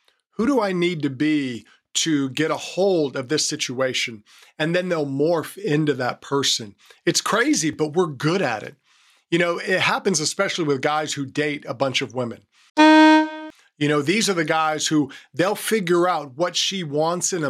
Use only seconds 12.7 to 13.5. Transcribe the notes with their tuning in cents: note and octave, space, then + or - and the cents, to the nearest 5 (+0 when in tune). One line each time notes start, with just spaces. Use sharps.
D#4 +0